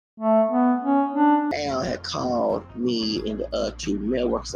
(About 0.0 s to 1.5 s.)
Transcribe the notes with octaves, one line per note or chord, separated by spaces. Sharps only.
A3
B3
C#4
D4